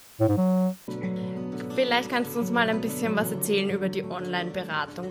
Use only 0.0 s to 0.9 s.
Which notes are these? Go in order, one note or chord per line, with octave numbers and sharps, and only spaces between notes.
A2
G#2
F#3